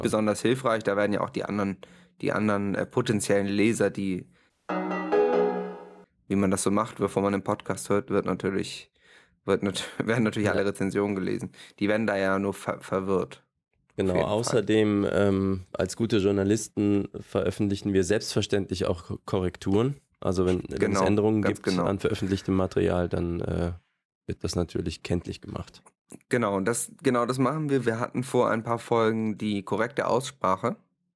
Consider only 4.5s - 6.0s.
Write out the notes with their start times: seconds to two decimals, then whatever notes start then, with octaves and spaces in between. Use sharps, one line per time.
4.69 F#3 D#4
4.91 D#4 G4
5.12 B3 G#4
5.33 F#3 G#4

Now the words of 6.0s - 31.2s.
wie man das so macht, bevor man den Podcast hört, wird natürlich, wird nat werden natürlich Ja. alle Rezensionen gelesen. Die werden da ja nur ver verwirrt. Genau, außerdem ähm, als gute Journalisten veröffentlichen wir selbstverständlich auch Ko- Korrekturen. Also wenn, wenn es Genau, Änderungen gibt genau. an veröffentlichtem Material, dann äh, wird das natürlich kenntlich gemacht. Genau, und das, genau das machen wir. Wir hatten vor ein paar Folgen die korrekte Aussprache.